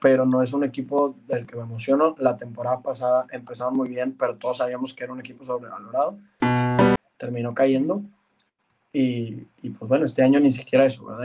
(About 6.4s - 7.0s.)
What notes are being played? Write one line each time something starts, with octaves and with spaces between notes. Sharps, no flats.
B2
G3 B3